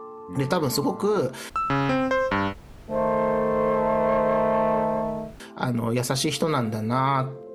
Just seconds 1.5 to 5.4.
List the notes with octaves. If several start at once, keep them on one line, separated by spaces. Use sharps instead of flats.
E6
C#3
C4
C5
G2
D#3 A3 C5